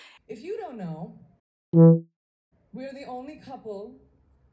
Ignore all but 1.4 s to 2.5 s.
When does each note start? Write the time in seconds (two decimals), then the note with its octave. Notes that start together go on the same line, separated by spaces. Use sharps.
1.75 E3